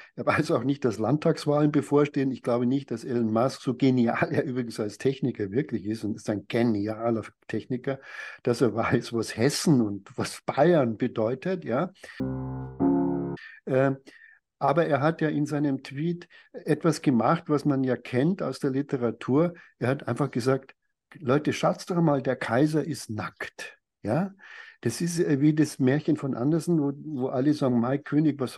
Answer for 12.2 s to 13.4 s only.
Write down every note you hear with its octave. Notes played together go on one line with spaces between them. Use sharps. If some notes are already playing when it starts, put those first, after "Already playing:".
Already playing: C2 C3 G3 C4
C#2 C#3 F3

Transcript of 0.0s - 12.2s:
Er weiß auch nicht, dass Landtagswahlen bevorstehen. Ich glaube nicht, dass Elon Musk, so genial er übrigens als Techniker wirklich ist und ist ein genialer Techniker, dass er weiß, was Hessen und was Bayern bedeutet, ja.